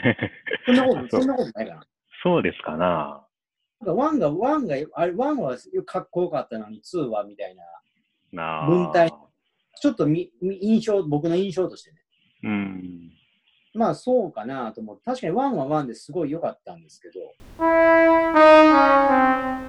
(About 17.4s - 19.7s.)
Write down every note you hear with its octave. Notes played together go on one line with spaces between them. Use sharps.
E4
D#4
C#4
C4